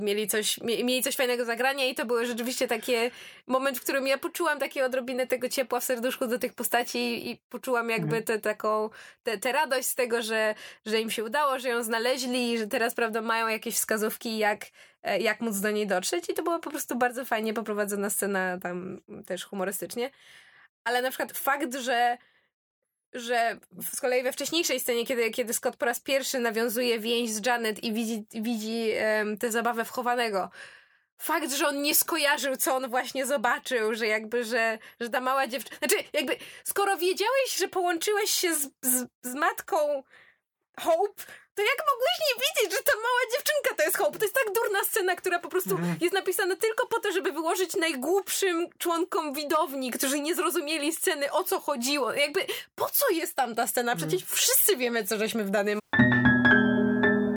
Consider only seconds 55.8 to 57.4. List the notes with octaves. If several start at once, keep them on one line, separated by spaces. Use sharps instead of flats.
A6
B2 A#6
A6
B2 G#6
G#6
G#3 G6
G#3
G#3 A6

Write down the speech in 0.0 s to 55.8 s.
mieli coś, mieli coś fajnego zagrania i to był rzeczywiście taki moment, w którym ja poczułam takie odrobinę tego ciepła w serduszku do tych postaci i poczułam jakby mhm. tę taką, tę radość z tego, że, że im się udało, że ją znaleźli i że teraz, prawda, mają jakieś wskazówki, jak, e, jak móc do niej dotrzeć i to była po prostu bardzo fajnie poprowadzona scena tam też humorystycznie ale na przykład fakt, że że z kolei we wcześniejszej scenie, kiedy, kiedy Scott po raz pierwszy nawiązuje więź z Janet i widzi, widzi um, tę zabawę wchowanego, fakt, że on nie skojarzył, co on właśnie zobaczył, że jakby, że, że ta mała dziewczyna... Znaczy, jakby, skoro wiedziałeś, że połączyłeś się z, z, z matką Hope, to jak mogłeś nie widzieć, że ta mała dziewczynka to jest Hope? To jest tak durna scena, która po prostu mm. jest napisana tylko po to, żeby wyłożyć najgłupszym członkom widowni, którzy nie zrozumieli sceny, o co chodziło. Jakby, po co jest tam ta scena? Przecież mm. wszyscy wiemy, co żeśmy w danym